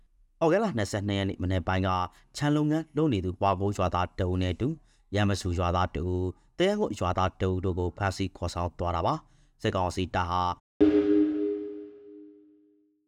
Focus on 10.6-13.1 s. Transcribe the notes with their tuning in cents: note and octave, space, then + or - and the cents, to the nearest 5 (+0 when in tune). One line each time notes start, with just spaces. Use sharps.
D#4 -35 G#4 -20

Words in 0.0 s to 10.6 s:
အော်ဂဲလာ22ရက်နေ့မနေ့ပိုင်းက ခြံလုံငန်းလုပ်နေသူပွားကိုရွာသားတအုပ်နဲ့တူရမဆူရွာသားတအုပ်တဲကိုရွာသားတအုပ်တို့ကိုဖမ်းဆီးခေါ်ဆောင်သွားတာပါ။စစ်ကောင်စီတပ်ဟာ